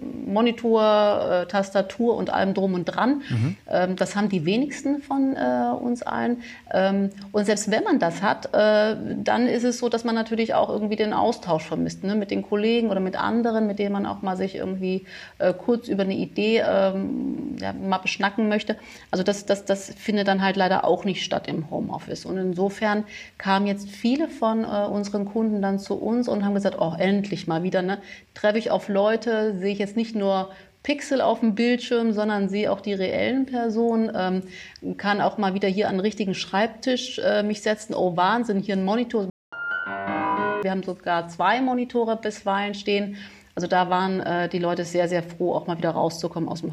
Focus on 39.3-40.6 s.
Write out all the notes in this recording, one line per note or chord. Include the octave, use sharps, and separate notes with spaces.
F6
F#6
G2
G#1
B5
G#3